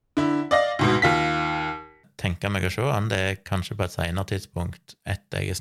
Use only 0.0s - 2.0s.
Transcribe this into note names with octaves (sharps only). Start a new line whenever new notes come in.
D3 E4
D5 D#5 F5 A#6
D2 G#2 B2
D#2 F4 B6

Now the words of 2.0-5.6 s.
tenke meg å se han, det er kanskje på et senere tidspunkt, etter jeg har